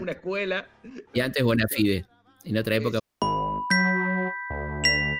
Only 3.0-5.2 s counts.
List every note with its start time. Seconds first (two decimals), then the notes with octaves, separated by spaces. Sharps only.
3.22 G#1 B5
3.70 F#3 G6 B6
4.50 D2
4.84 B6 F7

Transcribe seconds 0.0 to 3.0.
una escuela, Y antes Bonafide. En otra época.